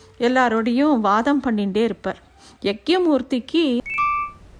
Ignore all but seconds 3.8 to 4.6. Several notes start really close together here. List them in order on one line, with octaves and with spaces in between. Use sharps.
C#7 E7 D7 D6